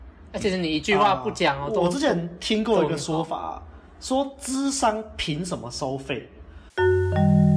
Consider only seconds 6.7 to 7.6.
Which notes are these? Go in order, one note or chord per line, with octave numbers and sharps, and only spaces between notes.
F#2 F#4
D#3 G3